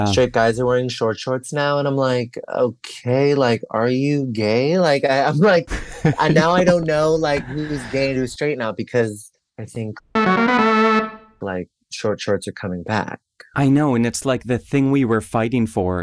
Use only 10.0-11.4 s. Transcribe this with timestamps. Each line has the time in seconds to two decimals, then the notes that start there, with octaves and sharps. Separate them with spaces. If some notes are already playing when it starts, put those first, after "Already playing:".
10.15 A3
10.26 F#3
10.37 A#3
10.48 B3
10.59 A3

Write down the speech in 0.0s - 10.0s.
straight guys are wearing short shorts now and i'm like okay like are you gay like I, i'm like and now i don't know like who's gay and who's straight now because i think